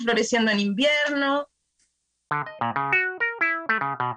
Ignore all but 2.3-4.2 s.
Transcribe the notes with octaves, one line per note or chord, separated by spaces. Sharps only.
D3
D#5
A#2
C#3
F#4
A#4
E4
A3
C#3
B2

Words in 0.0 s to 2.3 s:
floreciendo en invierno.